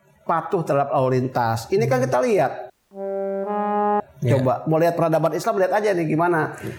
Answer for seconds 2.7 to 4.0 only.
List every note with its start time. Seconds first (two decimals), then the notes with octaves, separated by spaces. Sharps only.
2.94 G3
3.45 G#3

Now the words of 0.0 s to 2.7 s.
Patuh terhadap lalu lintas. Ini kan kita lihat.